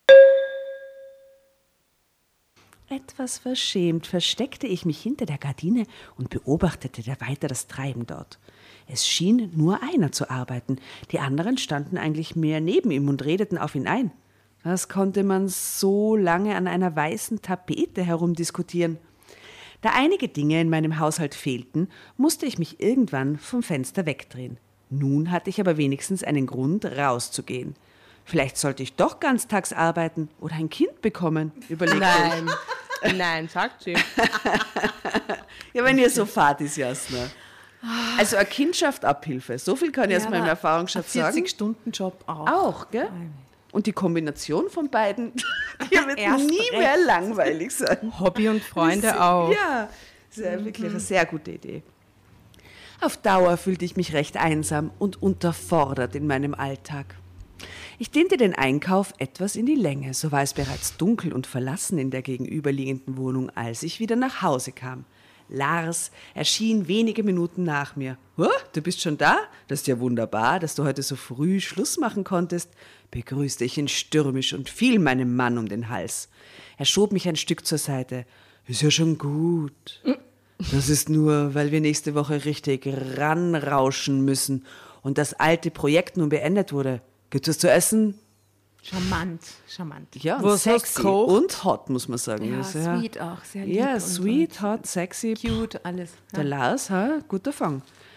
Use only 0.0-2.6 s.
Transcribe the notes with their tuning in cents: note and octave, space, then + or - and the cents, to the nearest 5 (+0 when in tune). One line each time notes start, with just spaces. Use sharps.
C#5 -40